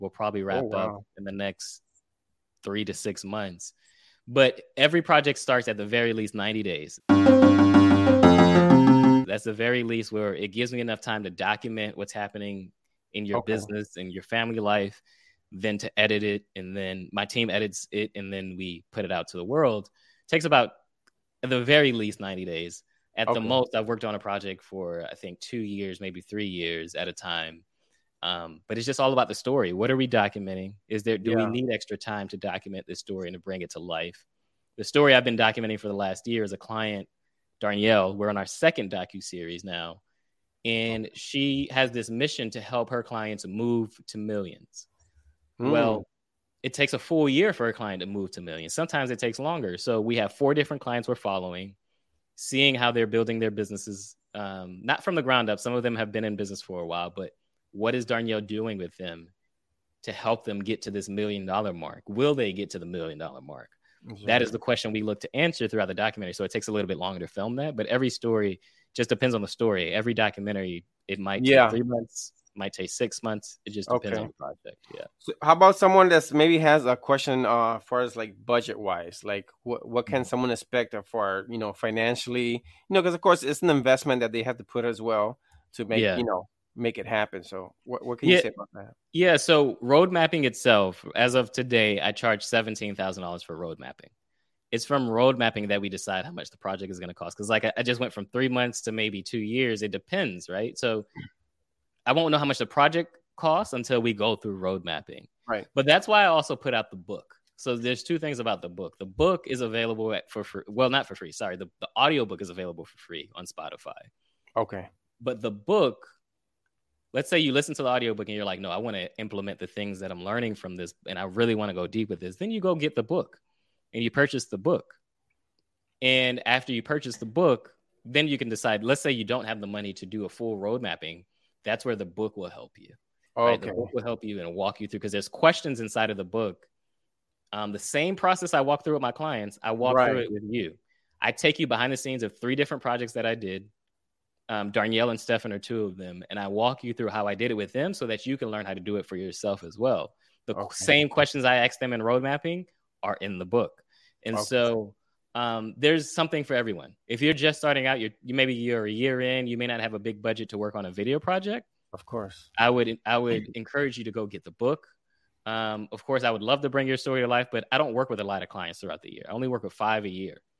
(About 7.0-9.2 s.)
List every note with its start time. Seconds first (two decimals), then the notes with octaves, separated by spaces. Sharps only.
7.09 G2
7.26 C4
7.42 G2
7.58 G2
7.74 G2
7.90 G2
8.06 C4
8.23 F2
8.38 F2
8.55 F3
8.70 C3
8.87 C3
9.03 C3